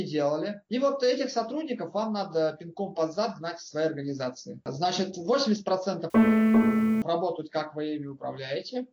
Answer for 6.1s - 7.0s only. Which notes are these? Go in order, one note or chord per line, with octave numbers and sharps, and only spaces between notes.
A3
A3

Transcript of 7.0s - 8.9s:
работают, как вы ими управляете,